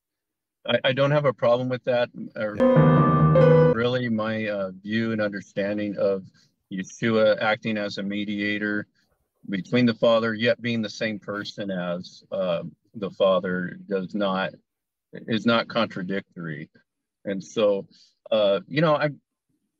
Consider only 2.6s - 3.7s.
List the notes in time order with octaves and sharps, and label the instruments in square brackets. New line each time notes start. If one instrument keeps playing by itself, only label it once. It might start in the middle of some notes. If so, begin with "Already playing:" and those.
Already playing: [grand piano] B3 [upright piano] C5
[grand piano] D#2
D#2
D#2
[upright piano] C5
[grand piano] B3 [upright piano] B4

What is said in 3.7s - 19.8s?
Really, my uh, view and understanding of Yeshua acting as a mediator between the Father, yet being the same person as uh, the Father, does not is not contradictory. And so, uh, you know, I.